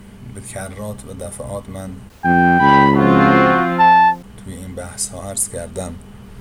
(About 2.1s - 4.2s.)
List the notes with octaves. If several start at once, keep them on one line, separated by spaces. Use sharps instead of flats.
F2 G5
C#2 B5
F3 C4 F4 F#4
A5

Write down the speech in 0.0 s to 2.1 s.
به کرات و دفعات من